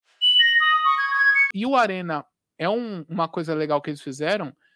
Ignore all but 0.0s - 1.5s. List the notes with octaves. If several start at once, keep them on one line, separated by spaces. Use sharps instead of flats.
F#7
A#6
D#6
C#6
G#6
G#6
C#7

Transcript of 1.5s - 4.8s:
E o Arena é um, uma coisa legal que eles fizeram,